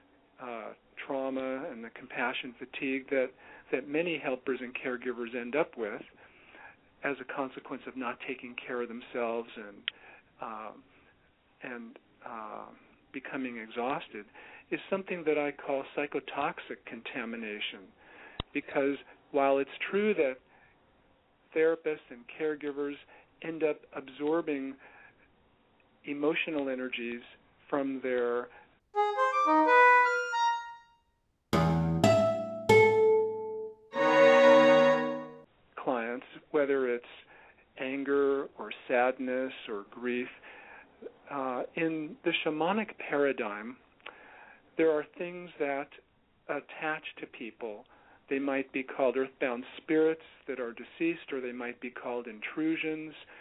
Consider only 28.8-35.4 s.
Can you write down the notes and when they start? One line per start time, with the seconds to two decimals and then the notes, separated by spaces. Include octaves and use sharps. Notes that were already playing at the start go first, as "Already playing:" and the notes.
28.96 G#4
29.17 C5
29.32 D6
29.47 D#4
29.67 B4
30.05 F6
30.33 A#5
31.53 E2
32.04 E5
32.69 A4
33.97 D#3 B3 C#5 A#5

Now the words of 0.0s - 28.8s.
uh, trauma and the compassion fatigue that that many helpers and caregivers end up with as a consequence of not taking care of themselves and uh, and uh, becoming exhausted is something that I call psychotoxic contamination. Because while it's true that therapists and caregivers end up absorbing emotional energies from their